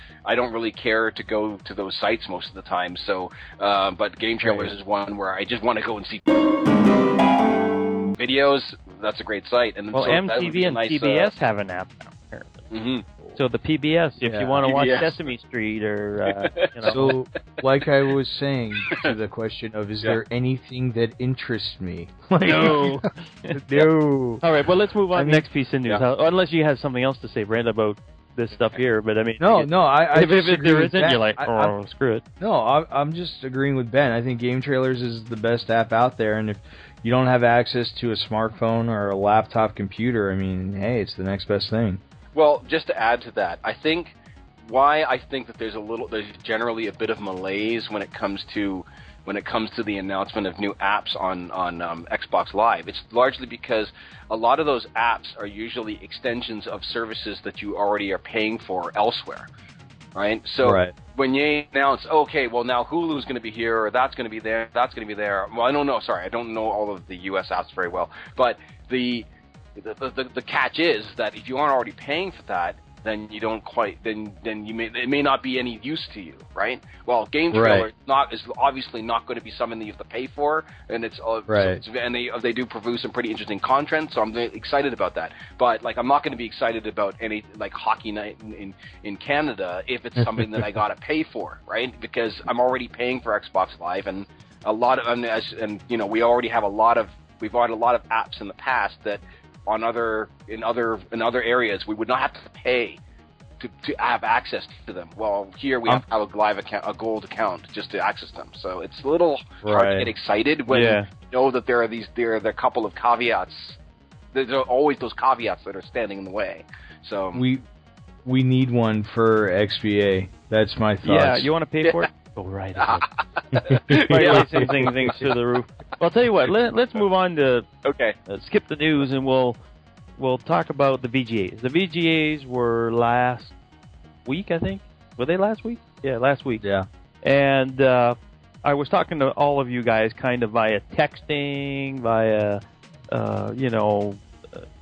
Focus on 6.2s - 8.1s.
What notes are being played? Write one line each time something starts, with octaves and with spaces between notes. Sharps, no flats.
D#4 C5 C#5
A2 D3 G#3 A#3 B3
G3 C4 G4 B4 D#5
E5 F5 G5 G#5 B5
G2 A3